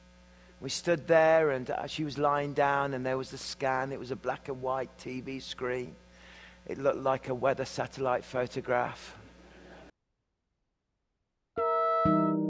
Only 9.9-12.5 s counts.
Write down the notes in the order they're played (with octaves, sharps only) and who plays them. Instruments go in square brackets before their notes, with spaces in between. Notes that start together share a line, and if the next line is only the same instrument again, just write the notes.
[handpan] A#4 [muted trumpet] E5
[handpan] E3 G3 D#4